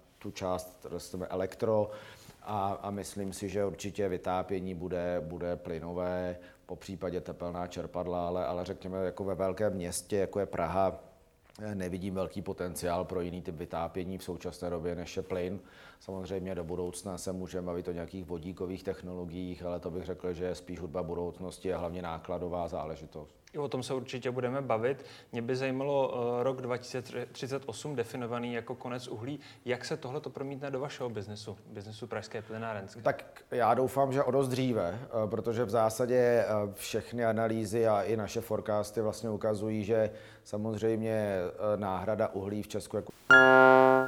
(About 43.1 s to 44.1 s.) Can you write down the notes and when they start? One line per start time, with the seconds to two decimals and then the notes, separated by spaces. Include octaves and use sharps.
43.31 C3 F6 G#6